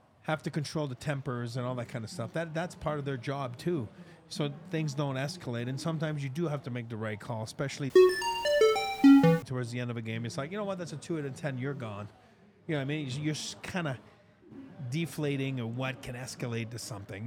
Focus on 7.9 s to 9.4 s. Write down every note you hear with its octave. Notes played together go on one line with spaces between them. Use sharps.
F#4
A6
A#5
D5
A4
G5
C#4
E3